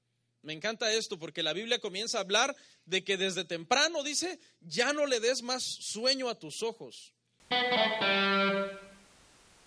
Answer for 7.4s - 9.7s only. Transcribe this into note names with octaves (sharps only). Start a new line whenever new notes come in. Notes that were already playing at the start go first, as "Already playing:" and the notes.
B3
B3
A3
G3